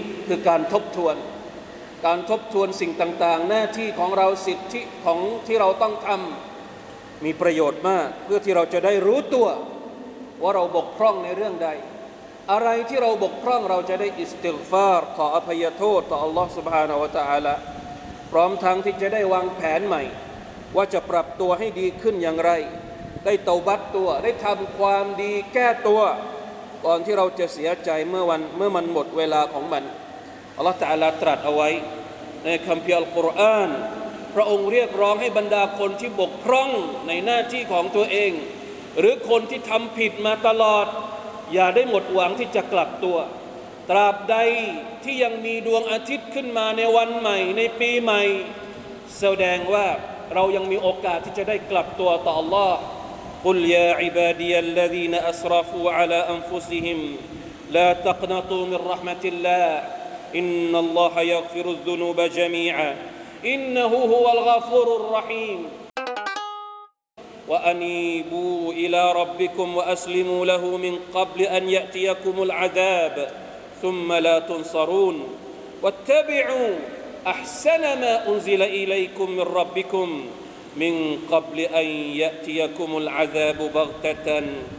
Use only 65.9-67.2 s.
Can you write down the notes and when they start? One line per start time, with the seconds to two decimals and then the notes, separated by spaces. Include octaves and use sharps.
65.97 C4
66.07 B3
66.16 G#3
66.26 G4
66.36 G#4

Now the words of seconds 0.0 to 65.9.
คือการทบทวนการทบทวนสิ่งต่างๆ หน้าที่ของเราสิทธิของที่เราต้องทำมีประโยชน์มากเพื่อที่เราจะได้รู้ตัวว่าเราบกพร่องในเรื่องใด อะไรที่เราบกพร่องเราจะได้อิสติลฟาร์ขออภัยโทษต่อ Allah سبحانه และ تعالى พร้อมทั้งที่จะได้วางแผนใหม่ว่าจะปรับตัวให้ดีขึ้นอย่างไรได้เตาบัตตัวได้ทำความดีแก้ตัวก่อนที่เราจะเสียใจเมื่อวันเมื่อมันหมดเวลาของมันอัลลอฮฺตะลาตรัสเอาไว้ในคัมภีร์อัลกุรอานพระองค์เรียกร้องให้บรรดาคนที่บกพร่องในหน้าที่ของตัวเองหรือคนที่ทำผิดมาตลอดอย่าได้หมดหวังที่จะกลับตัวตราบใดที่ยังมีดวงอาทิตย์ขึ้นมาในวันใหม่ ในปีใหม่แสดงว่า เรายังมีโอกาสที่จะได้กลับตัวต่อ Allah กุลยาอิบาดียัลลดีนอัสรฟูอัลาอันฟุซิฮิมลาตักนัตูมิรห์มติลลาอินนัลลอฮะยักฟิรุดดุนูบะจมีอาอินนหูฮุวัลกัฟูรุรรหีม